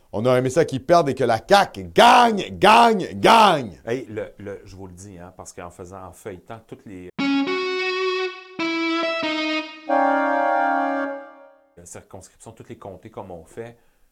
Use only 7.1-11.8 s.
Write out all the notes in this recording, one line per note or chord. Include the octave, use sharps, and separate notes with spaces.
C#4
F#4
E4
E5
D#4
C#4 D#4 C#5 D5 F5 G5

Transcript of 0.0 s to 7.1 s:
On aurait aimé ça qu'ils perdent et que la CAQ gagne, gagne, gagne. Hey, le, le- je vous le dis, hein, parce qu'en faisant, en feuilletant toutes les